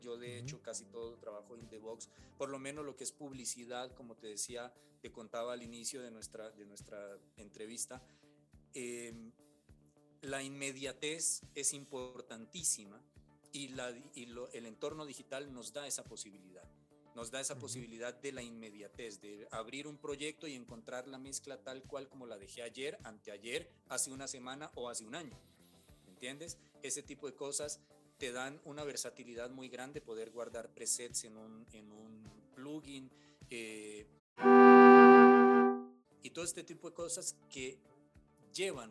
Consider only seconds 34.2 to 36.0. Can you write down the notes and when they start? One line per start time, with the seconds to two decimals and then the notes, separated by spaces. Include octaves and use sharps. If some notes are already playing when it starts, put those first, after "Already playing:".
34.42 B3 G4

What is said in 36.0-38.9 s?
y todo este tipo de cosas que llevan